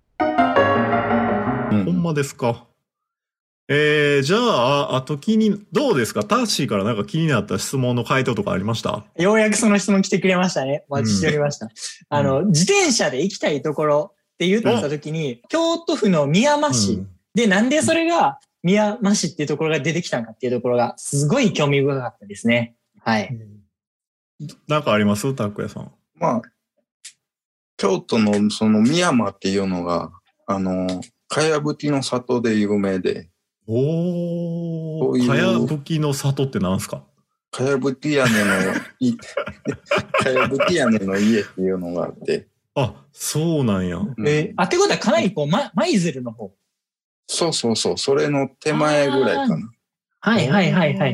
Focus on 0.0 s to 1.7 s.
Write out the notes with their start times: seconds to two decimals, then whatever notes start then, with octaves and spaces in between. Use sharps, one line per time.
0.20 D#4 F#5
0.38 C4 F5
0.56 G#2 C#5
0.75 A#2
0.92 A#1 F5
1.10 A#1 F#5
1.28 G#3
1.46 C2